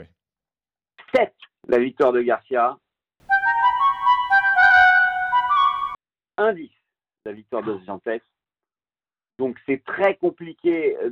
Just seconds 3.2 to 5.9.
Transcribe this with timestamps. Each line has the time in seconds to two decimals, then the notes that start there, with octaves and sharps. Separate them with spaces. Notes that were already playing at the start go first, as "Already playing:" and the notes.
3.30 G5
3.45 A#5
3.63 B5
3.80 C#6
4.06 B5
4.30 G5
4.56 F#5
4.63 G5
4.71 F#5
5.32 B5
5.49 D6
5.57 C#6